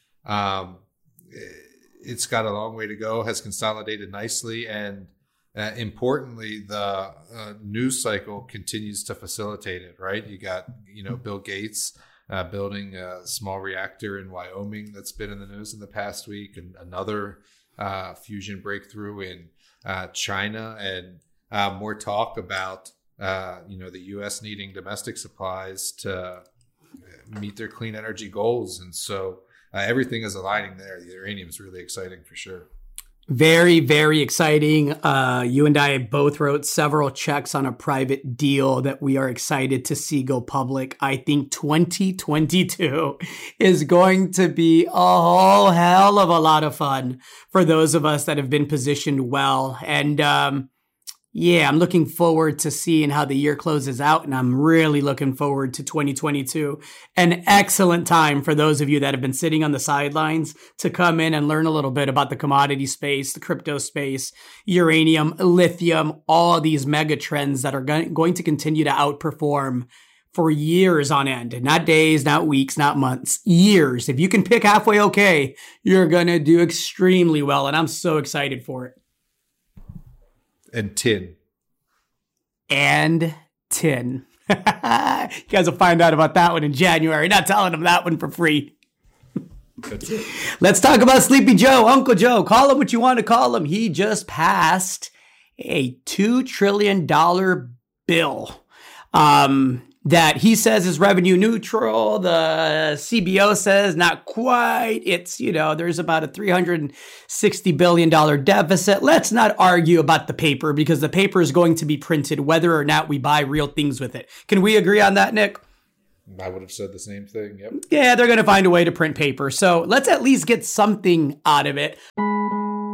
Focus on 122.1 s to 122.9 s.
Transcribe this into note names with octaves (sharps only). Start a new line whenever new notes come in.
G#3 B5
G#3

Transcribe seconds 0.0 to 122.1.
um, it's got a long way to go, has consolidated nicely, and uh, importantly, the uh, news cycle continues to facilitate it. Right, you got you know Bill Gates uh, building a small reactor in Wyoming that's been in the news in the past week, and another uh, fusion breakthrough in uh, China, and uh, more talk about you know the U.S. needing domestic supplies to meet their clean energy goals, and so uh, everything is aligning there. The uranium is really exciting for sure. Very, very exciting. Uh, you and I both wrote several checks on a private deal that we are excited to see go public. I think 2022 is going to be a whole hell of a lot of fun for those of us that have been positioned well. And, um, yeah, I'm looking forward to seeing how the year closes out, and I'm really looking forward to 2022. An excellent time for those of you that have been sitting on the sidelines to come in and learn a little bit about the commodity space, the crypto space, uranium, lithium, all these mega trends that are going to continue to outperform for years on end. Not days, not weeks, not months, years. If you can pick halfway okay, you're going to do extremely well, and I'm so excited for it and tin. And tin. you guys will find out about that one in January. Not telling them that one for free. Let's talk about Sleepy Joe, Uncle Joe. Call him what you want to call him. He just passed a $2 trillion bill. Um, that he says is revenue neutral. The CBO says not quite. It's, you know, there's about a $360 billion deficit. Let's not argue about the paper because the paper is going to be printed whether or not we buy real things with it. Can we agree on that, Nick? I would have said the same thing. Yep. Yeah, they're going to find a way to print paper. So let's at least get something out of it.